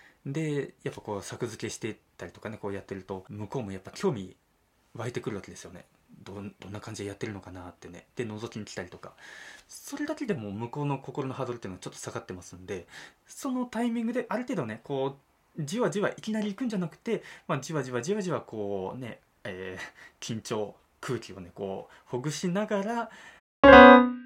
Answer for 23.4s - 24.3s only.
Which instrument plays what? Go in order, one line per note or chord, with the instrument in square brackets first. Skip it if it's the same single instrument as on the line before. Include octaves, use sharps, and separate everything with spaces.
[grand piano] C#4
C5
B3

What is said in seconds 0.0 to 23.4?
で、やっぱこう、作付けしていったりとかね、こうやってると、向こうもやっぱ興味湧いてくるわけですよね。どどんな感じでやってるのかなってね。で、覗きに来たりとか。それだけでも向こうの心のハードルっていうのはちょっと下がってますんで、そのタイミングである程度ね、こう、じわじわいきなり行くんじゃなくて、まあ、じわじわじわじわこうね、えー、緊張、空気をね、こう、ほぐしながら、